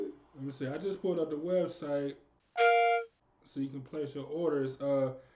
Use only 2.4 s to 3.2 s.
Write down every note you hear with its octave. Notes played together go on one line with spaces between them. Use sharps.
A#4 F5